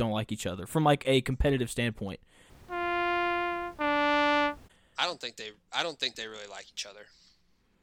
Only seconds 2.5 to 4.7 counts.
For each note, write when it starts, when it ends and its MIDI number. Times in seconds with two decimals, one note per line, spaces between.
2.71 3.69 65
3.80 4.50 62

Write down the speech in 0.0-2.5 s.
don't like each other from like a competitive standpoint?